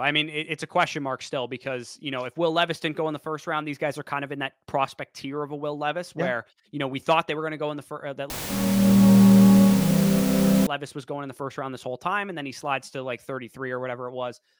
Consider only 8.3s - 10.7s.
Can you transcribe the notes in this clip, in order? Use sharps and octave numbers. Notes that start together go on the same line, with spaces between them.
A#2 G3 A#3 C#4
E3 G3 C4